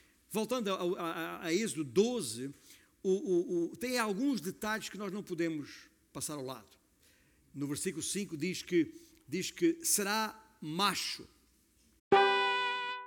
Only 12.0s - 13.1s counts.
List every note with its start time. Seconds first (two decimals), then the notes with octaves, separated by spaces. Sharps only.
12.12 G4 B4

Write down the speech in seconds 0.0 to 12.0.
voltando a, a, a Êxodo 12, o, o, o, tem alguns detalhes que nós não podemos passar ao lado. No versículo 5 diz que, diz que será macho.